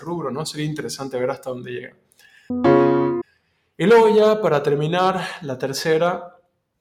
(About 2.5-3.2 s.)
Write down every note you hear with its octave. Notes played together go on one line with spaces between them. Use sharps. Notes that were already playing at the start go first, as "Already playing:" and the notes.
Already playing: B3
C#3 C#4 F4